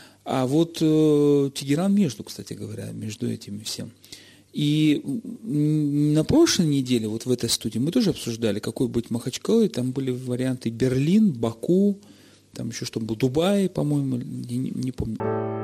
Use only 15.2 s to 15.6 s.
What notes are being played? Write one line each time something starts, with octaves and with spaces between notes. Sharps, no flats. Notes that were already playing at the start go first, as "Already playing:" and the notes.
Already playing: A2 G3 A4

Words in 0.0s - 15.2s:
А вот э, Тегеран между, кстати говоря, между этими всем. И на прошлой неделе, вот в этой студии, мы тоже обсуждали, какой быть Махачкалой. Там были варианты Берлин, Баку, там еще что был, Дубай, по-моему, не- не помню.